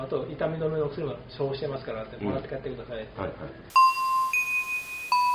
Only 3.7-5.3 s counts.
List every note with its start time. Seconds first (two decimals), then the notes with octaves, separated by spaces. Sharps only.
3.76 C6
4.33 D#7
5.12 B5